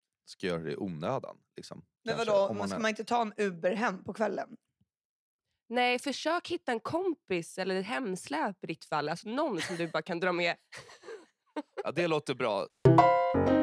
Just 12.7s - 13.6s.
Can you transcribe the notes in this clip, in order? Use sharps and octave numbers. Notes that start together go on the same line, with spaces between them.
C3 E3
C5 F5 B5 C#6
F#1
C4 D#4